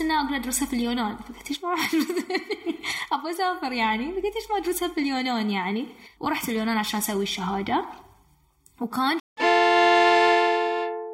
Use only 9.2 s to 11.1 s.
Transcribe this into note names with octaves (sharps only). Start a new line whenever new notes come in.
F4 A4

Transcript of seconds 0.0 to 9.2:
إنها أقدر أدرسها في اليونان. فقلت ليش ما راح أبغى أسافر يعني. فقلت ليش ما أدرسها في اليونان يعني؟ ورحت اليونان عشان أسوي الشهادة. وكان